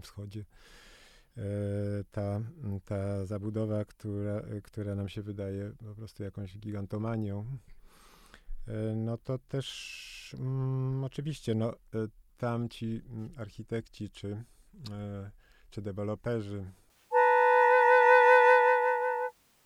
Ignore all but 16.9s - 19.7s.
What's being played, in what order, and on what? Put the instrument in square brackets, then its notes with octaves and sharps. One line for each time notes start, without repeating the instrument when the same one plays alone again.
[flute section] B4 A5 A#5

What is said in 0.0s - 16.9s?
Wschodzie. Ta, ta zabudowa, która, która nam się wydaje po prostu jakąś gigantomanią, no to też mm, oczywiście no, tamci mm, architekci czy, czy deweloperzy,